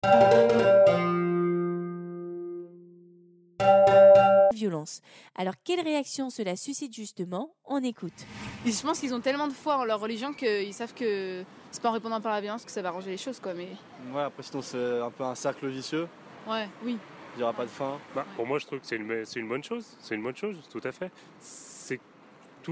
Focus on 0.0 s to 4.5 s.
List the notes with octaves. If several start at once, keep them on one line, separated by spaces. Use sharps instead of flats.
G3
A#3
G3
A#3
A#3
G3
F3
G3
G3
G3